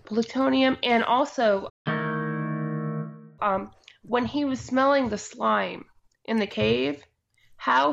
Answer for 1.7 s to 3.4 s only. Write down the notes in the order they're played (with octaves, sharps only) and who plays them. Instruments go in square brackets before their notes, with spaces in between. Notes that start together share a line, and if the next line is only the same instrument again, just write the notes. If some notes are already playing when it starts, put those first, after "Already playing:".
[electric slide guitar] D3 D#3 A3 D#4 E4 A#4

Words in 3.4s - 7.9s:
um, when he was smelling the slime in the cave, how